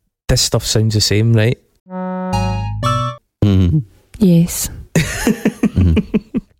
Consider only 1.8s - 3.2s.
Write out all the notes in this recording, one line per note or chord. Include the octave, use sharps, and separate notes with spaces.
F#3
G#1 G#5 A#5
B2 D5 C#6 D6 E6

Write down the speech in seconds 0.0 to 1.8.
this stuff sounds the same, right?